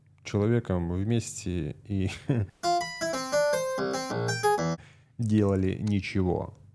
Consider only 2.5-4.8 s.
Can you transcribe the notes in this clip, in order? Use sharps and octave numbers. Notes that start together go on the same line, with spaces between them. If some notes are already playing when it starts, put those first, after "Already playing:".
F4
B5
E4
C4
D4
C5
C2
C4
A#1
G5
G#4
E2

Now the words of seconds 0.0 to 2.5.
человеком вместе и